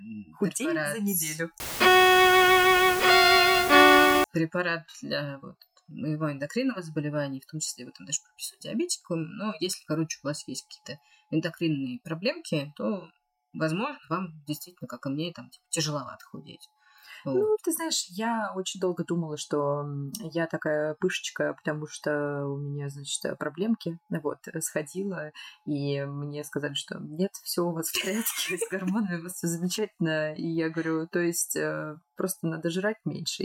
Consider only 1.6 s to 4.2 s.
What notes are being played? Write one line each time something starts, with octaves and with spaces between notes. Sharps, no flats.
F#4
F#4 F5
D4 F#4